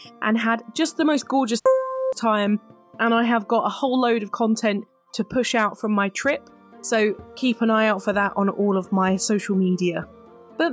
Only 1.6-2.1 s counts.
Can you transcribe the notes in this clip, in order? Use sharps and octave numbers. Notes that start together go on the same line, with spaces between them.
C5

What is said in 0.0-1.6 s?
and had just the most gorgeous